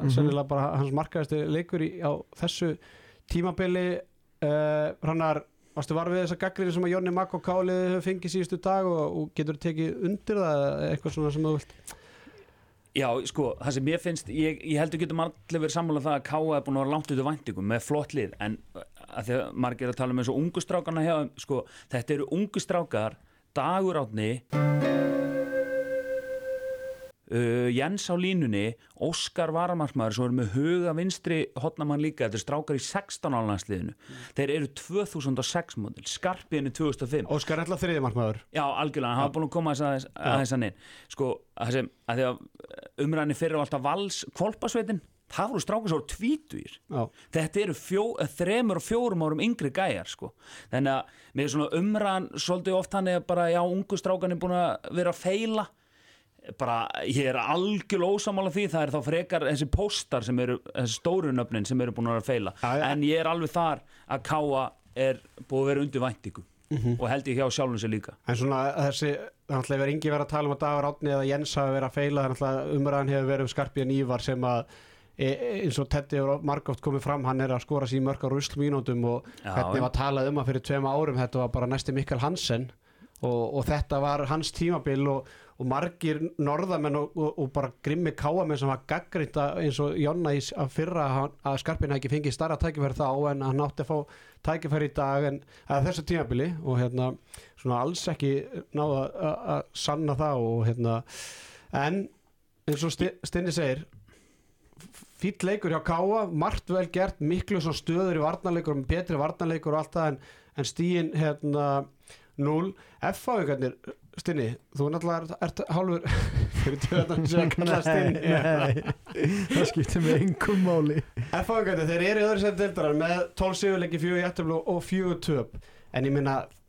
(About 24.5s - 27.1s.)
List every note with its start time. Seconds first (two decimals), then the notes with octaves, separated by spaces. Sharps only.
24.53 D3 D4 C5
24.81 C#4 F4 D#5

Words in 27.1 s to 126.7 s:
uh, Jens á línunni Óskar Varamarkmaður sem eru með huga vinstri hotnamann líka, þetta er strákar í 16 álandsliðinu, þeir eru 2006 mótil, skarpiðinu 2005 Óskar Ella þriðjumarkmaður Já, algjörlega, hann var búin að koma aðeins aðeins að neinn sko, að, sem, að því að umræðinni fyrir var alltaf vals kvolpasveitin, það voru strákur svo tvítugir. Já, þetta eru fjó, eh, þremur og fjórum árum yngri gæjar sko. þannig að er svona umræðan svolítið oft hann er bara, já, ungu strákan er búin að vera að feila bara, ég er algjörlega ósamála því það er þá frekar þessi póstar sem eru, þessi stóru nöfnin sem eru búin að að feila Já, já. en ég er alveg þar að Káa er búið að vera undir væntingu Mhm. og held ég hjá sjálfum sér líka en svona þessi, það er alltaf verið yngi verið að tala um að Dagur Átni eða Jens hafi verið að feila þannig að umræðan hefur verið um Skarpíðan Ívar sem að e, e, eins og Teddy hefur margótt komið fram, hann er að skora sín mörg á ruslmínútum og hvernig var talað um að fyrir tveima árum þetta var bara næsti Mikkel Hansen og, og þetta var hans tímabil og, og margir norðamenn og, og, og bara grimmi káamenn sem var gaggrita eins og Jonna í fyrra að Skarpín ekki fengið starra tækifæri þá en hann átti að fá tækifæri í dag en þessu tímabili og hérna svona alls ekki náða að- sanna það og hérna en eins og Sti- Stinni segir fýll leikur hjá Káa, margt vel gert miklu svona stöður í varnarleikur betri varnarleikur og allt það en, en stíin hérna 0 F-fáingarnir, Stinni þú náttúrulega ert, ert hálfur fyrir tjóðan sem kalla Stinni. Nei, það skiptir mig engum máli. F-fáingarnir, þeir eru í öðru seti deildarar með 12 sigurleiki, 4 jættöflu og 4 töp. En ég minna,